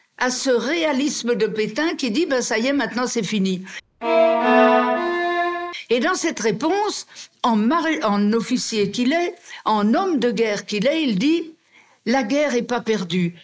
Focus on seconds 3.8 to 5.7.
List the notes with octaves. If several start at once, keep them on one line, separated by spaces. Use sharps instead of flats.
A#3 E4
A3 B3
F4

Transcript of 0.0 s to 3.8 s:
à ce réalisme de Pétain qui dit ben ça y est maintenant c'est fini.